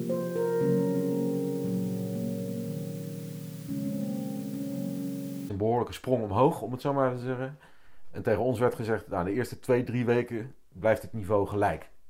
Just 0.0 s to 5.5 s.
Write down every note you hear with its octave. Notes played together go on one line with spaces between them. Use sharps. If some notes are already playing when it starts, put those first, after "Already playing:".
Already playing: C3 F3 A#3
C5
A#4
C#3 F#3 A#3 C#4
C4
C4
A#3
A#2 F#3 A#3
A#3
C4
A#3
D#3 A#3
C#3 F3 G#3 C#4
C4
A#3
A#3
C4
C#4
C#3 F#3 A#3
C#4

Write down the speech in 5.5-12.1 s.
een behoorlijke sprong omhoog, om het zo maar te zeggen. En tegen ons werd gezegd, nou, de eerste twee, drie weken blijft het niveau gelijk.